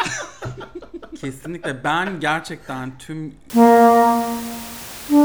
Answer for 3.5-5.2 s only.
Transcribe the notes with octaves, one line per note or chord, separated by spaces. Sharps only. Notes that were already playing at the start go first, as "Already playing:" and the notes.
A#3
D4